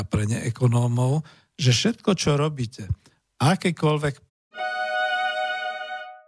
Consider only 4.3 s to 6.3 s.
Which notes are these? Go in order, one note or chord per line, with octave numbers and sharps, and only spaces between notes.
D#5 F#5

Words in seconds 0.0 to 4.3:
pre neekonómov, že všetko, čo robíte, akýkoľvek